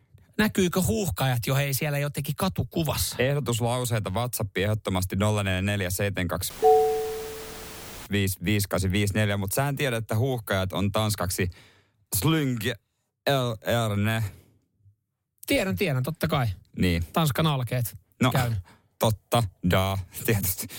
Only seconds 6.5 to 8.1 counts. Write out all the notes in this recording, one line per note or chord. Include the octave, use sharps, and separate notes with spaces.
A4 F#5